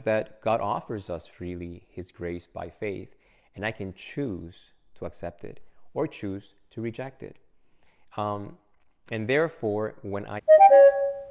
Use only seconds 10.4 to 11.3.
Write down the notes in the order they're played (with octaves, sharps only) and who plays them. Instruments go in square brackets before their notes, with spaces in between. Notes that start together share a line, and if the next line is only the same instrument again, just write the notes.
[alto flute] D#5
G5
C#5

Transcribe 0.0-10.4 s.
that God offers us freely His grace by faith, and I can choose to accept it or choose to reject it. Um, and therefore, when I